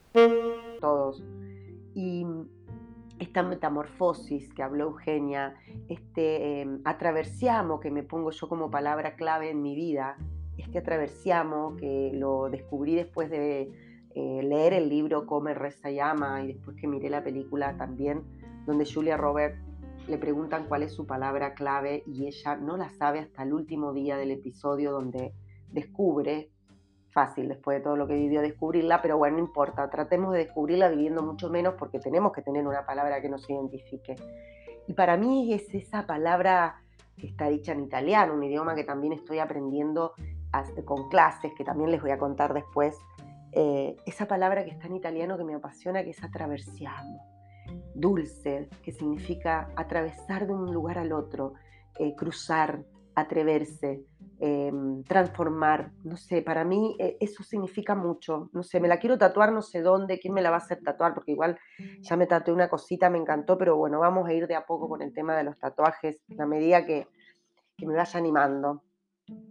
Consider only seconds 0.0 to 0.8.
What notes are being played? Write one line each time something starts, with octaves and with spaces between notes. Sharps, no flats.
A#3